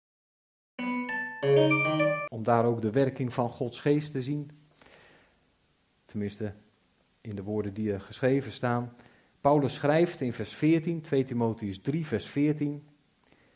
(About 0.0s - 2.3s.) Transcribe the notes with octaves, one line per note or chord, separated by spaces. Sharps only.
B3
A5
C#3
D#4
D6
D#3
D5